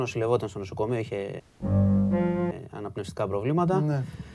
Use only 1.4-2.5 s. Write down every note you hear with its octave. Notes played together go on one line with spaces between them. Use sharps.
G1 G2
F3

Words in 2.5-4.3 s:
αναπνευστικά προβλήματα. Ναι.